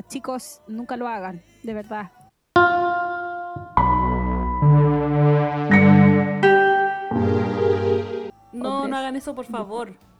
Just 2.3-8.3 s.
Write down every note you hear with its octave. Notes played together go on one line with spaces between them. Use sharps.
F4
B1 B5
D3
G2 A#6 C#7
G4
G2 A#2 G4 G#4 A#4